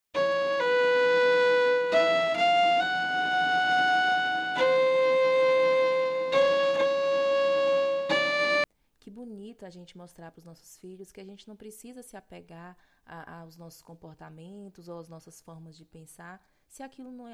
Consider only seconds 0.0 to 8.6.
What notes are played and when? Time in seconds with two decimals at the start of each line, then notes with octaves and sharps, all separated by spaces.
0.15 C#5
0.59 B4
1.92 E5
2.36 F5
2.80 F#5
4.56 C5
6.33 C#5
6.77 C#5
8.10 D5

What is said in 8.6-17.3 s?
Que bonito a gente mostrar para os nossos filhos que a gente não precisa se apegar a, aos nossos comportamentos ou às nossas formas de pensar se aquilo não é